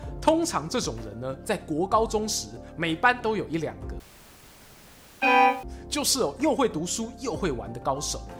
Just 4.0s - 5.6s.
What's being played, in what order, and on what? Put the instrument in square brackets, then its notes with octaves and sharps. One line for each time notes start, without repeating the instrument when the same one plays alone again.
[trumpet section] B3 G5 [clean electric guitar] C#4